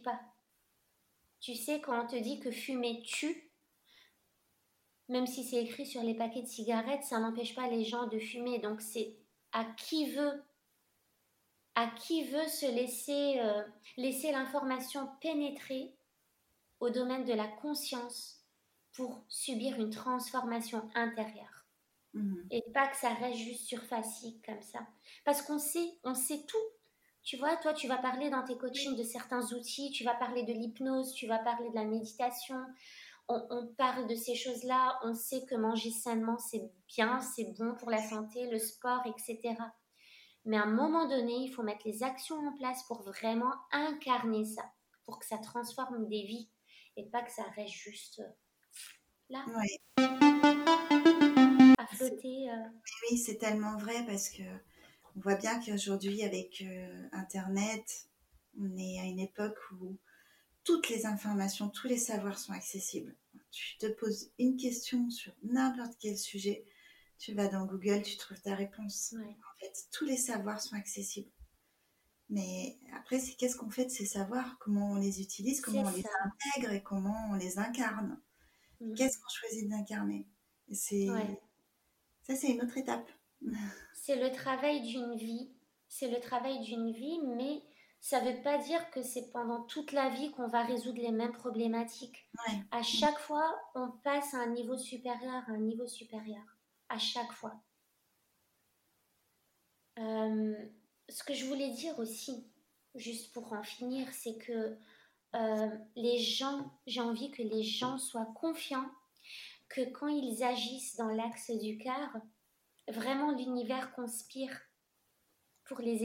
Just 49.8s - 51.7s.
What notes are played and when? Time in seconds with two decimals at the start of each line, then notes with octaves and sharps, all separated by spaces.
49.97 C4
50.21 D4
50.43 D4
50.67 E4
50.91 D4
51.05 E4
51.21 D4
51.37 C4
51.59 C4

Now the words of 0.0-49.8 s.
pas. Tu sais, quand on te dit que fumer tue, même si c'est écrit sur les paquets de cigarettes, ça n'empêche pas les gens de fumer. Donc c'est à qui veut, à qui veut se laisser, euh, laisser l'information pénétrer au domaine de la conscience pour subir une transformation intérieure. Mhm. Et pas que ça reste juste surfacique comme ça. Parce qu'on sait, on sait tout. Tu vois, toi, tu vas parler dans tes coachings de certains outils, tu vas parler de l'hypnose, tu vas parler de la méditation. On, on parle de ces choses-là, on sait que manger sainement, c'est bien, c'est bon pour la santé, le sport, etc. Mais à un moment donné, il faut mettre les actions en place pour vraiment incarner ça, pour que ça transforme des vies et pas que ça reste juste euh, là, Ouais,